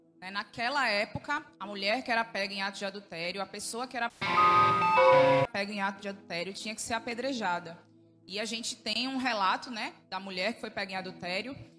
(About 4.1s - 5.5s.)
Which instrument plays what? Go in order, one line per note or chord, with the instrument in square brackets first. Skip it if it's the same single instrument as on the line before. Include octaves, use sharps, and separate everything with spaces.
[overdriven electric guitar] F3 G3
[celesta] D#6
[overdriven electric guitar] A5
[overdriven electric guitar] F#4 [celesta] C5 B5
[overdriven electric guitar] C#3